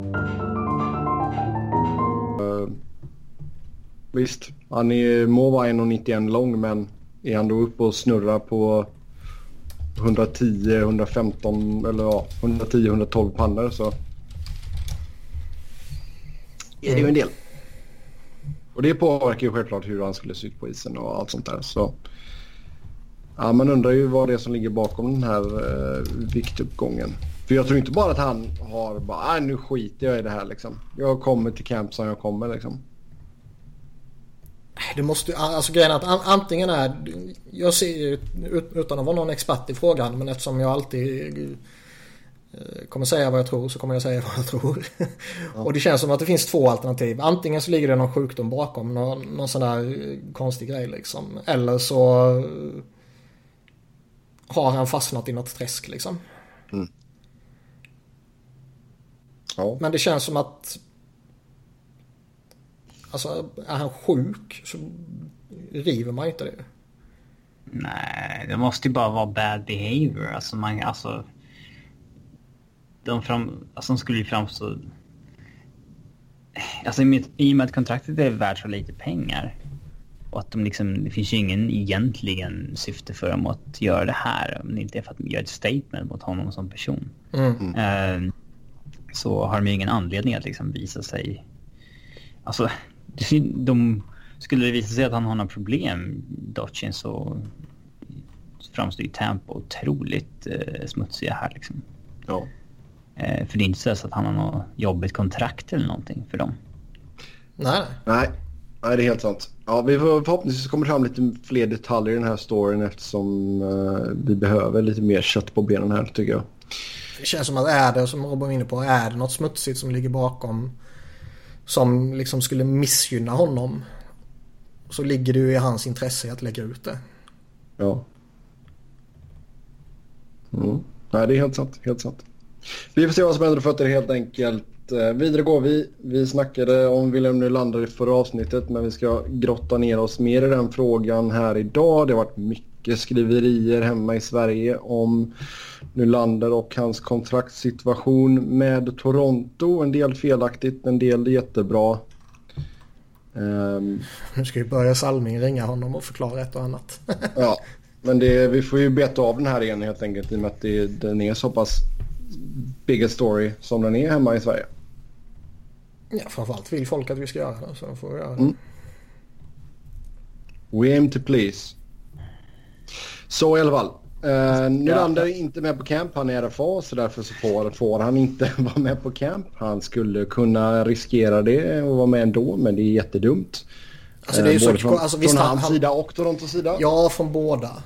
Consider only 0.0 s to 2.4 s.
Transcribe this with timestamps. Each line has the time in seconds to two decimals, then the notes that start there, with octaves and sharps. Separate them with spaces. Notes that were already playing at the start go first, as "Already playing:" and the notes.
Already playing: G2
0.14 D2 F6
0.39 A3 E6
0.56 D6
0.66 D2 C6
0.80 D6
0.93 D2 E6
1.06 C6
1.19 A2 G5
1.38 G5
1.45 A2
1.55 A5
1.72 E2 A#5
1.98 A#3 C6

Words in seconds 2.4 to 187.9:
eh, visst, han är, må vara 1,91 lång men är han då uppe och snurrar på 110, 115 eller ja, 110, 112 pannor så är det ju en del. Och det påverkar ju självklart hur han skulle se ut på isen och allt sånt där. Så ja, man undrar ju vad det är som ligger bakom den här eh, viktuppgången. För jag tror inte bara att han har bara, äh, nu skiter jag i det här liksom. Jag kommer till camp som jag kommer liksom. Det måste ju- alltså grejen är att antingen är, jag ser ju utan att vara någon expert i frågan men eftersom jag alltid kommer säga vad jag tror så kommer jag säga vad jag tror. Och det känns som att det finns två alternativ. Antingen så ligger det någon sjukdom bakom, någon, någon sån där eh, konstig grej liksom. Eller så eh, har han fastnat i något träsk liksom. Ja. Men det känns som att Alltså är han sjuk så river man inte det. Nej, det måste ju bara vara bad behavior. Alltså man, alltså... De, fram, alltså de skulle ju framstå... Alltså i, med- i och med att kontraktet är värt så lite pengar. Och att de liksom, det finns ju ingen egentligen syfte för dem att göra det här. Om det inte är för att göra ett statement mot honom som person. Mm. Uh, så har de ju ingen anledning att liksom visa sig... Alltså, de, skulle det visa sig att han har några problem, Dodgin, så framstår ju Tampa otroligt uh, smutsiga här liksom. Ja. Uh, för det är inte så att han har något jobbigt kontrakt eller någonting för dem. Nej. Nej. Nej, det är helt sant. Ja, vi får förhoppningsvis kommer fram lite fler detaljer i den här storyn eftersom uh, vi behöver lite mer kött på benen här tycker jag. Det känns som att är det, som Robin var inne på, är det något smutsigt som ligger bakom som liksom skulle missgynna honom så ligger det ju i hans intresse att lägga ut det. Ja. Mm. Nej, det är helt sant. Helt sant. Vi får se vad som händer fötter helt enkelt. Eh, vidare går vi. Vi snackade om Wilhelm Nylander i förra avsnittet men vi ska grotta ner oss mer i den frågan här idag. Det har varit mycket skriverier hemma i Sverige om Nylander och hans kontraktssituation med Toronto. En del felaktigt, en del jättebra. Um, nu ska ju Börje Salming ringa honom och förklara ett och annat. ja, men det, vi får ju beta av den här igen helt enkelt i och med att det, den är så pass big a story som den är hemma i Sverige. Ja, framförallt vill folk att vi ska göra det så får vi göra det. Mm. We aim to please. Så i alla fall. Uh, Nylander är inte med på camp. Han är RFA så därför så får, får han inte vara med på camp. Han skulle kunna riskera det och vara med ändå men det är jättedumt. Alltså det är uh, så, från, alltså, från hans han, sida och Torontos sida? Ja, från båda.